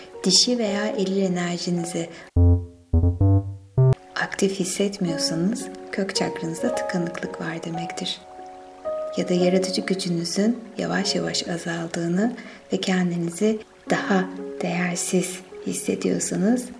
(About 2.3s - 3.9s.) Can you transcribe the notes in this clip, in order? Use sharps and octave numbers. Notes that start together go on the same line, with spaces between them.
F2
E2
F2
G2
C3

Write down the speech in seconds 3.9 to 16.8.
aktif hissetmiyorsanız kök çakranızda tıkanıklık var demektir. Ya da yaratıcı gücünüzün yavaş yavaş azaldığını ve kendinizi daha değersiz hissediyorsanız